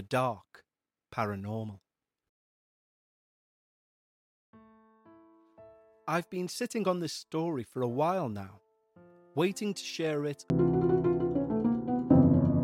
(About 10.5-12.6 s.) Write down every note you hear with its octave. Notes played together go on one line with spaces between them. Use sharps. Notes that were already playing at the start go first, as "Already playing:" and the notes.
Already playing: D2 C3 E3
F4
F#4
F4
F#4
F4
F4
C#4
A3
A#3
B3
G1 F2 C#3 E3 C4
C#4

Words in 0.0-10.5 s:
dark paranormal. I've been sitting on this story for a while now, waiting to share it